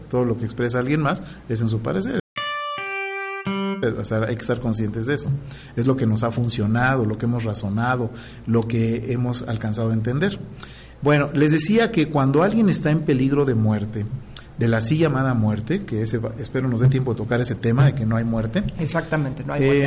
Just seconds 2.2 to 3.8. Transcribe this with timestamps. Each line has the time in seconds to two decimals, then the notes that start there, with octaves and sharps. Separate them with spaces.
2.38 D5
2.78 G4
3.47 G3